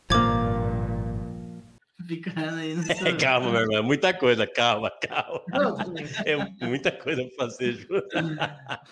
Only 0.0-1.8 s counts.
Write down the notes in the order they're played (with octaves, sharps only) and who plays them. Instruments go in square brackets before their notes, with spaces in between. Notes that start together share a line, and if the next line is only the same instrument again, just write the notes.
[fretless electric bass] G#1 [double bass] G2 A#2 [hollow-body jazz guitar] F3 A#3 [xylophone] D6 G#6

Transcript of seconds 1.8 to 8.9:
Fica aí no É, calma, meu irmão, é muita coisa, calma, calma. Não. É muita coisa para fazer, Ju.